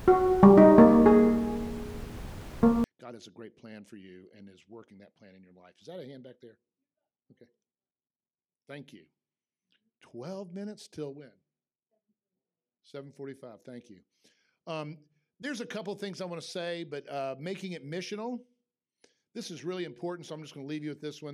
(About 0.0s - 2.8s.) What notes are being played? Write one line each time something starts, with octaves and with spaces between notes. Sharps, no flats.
F#4
G3
D#4
A#3
G#4
A#3